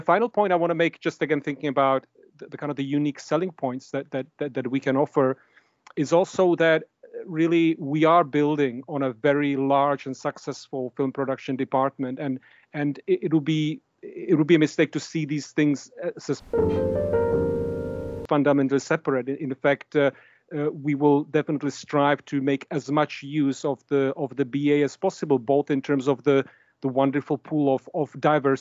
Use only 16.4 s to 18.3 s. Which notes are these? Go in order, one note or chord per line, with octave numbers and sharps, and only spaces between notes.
A#4
G1 F2 D3 G3 A4
C5
D5
A#4
G1 F2 D3 G3 A#4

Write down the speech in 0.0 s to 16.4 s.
a final point I want to make, just again thinking about the, the kind of the unique selling points that, that that that we can offer, is also that really we are building on a very large and successful film production department, and and it, will be it would be a mistake to see these things as